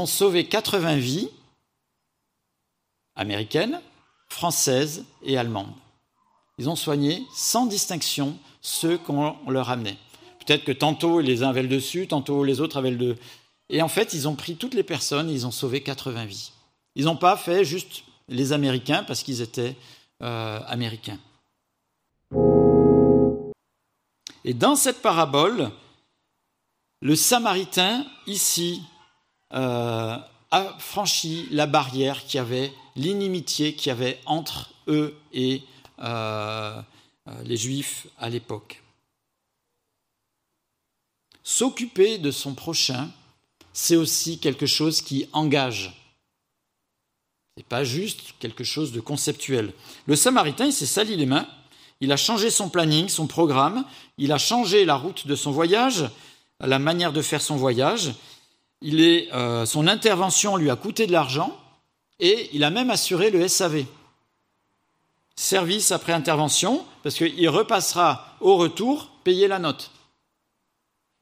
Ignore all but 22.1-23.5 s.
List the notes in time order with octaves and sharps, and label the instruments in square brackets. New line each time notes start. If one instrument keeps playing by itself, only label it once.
[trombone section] E2 C3 A#3 C4 G#4